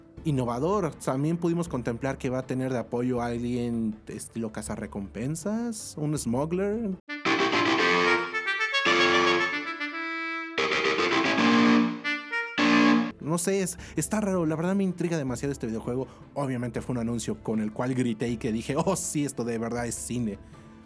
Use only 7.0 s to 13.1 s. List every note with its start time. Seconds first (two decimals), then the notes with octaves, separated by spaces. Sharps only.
7.09 D4
7.26 D4 E4 G4
7.40 E4 G4
7.53 D4 E4 F4
7.66 E4 G4
7.79 F4 G4 A4
8.06 A#4
8.33 A4
8.47 G4
8.60 A4
8.73 C#5
8.86 F4 A4 D5
8.99 C#5
9.13 D5
9.26 C#5
9.40 A4
9.53 D4
9.66 E4
9.80 D4
9.93 E4
10.58 G4 A#4
10.72 G4 A#4
10.85 G4 A#4
10.99 F4 A4
11.12 E4 G4
11.25 C#4 E4
11.38 A#3 D4
12.05 D4
12.32 A#4
12.58 A#3 D4 C#5
12.72 D5
12.85 C#5